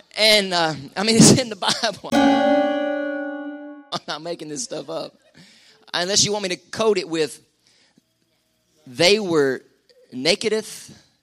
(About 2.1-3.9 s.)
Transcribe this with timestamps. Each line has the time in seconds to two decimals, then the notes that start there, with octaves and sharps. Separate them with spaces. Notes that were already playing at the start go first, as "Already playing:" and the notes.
2.12 C#4 D4 F#5 G5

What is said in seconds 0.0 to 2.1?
and uh, I mean, it's in the Bible.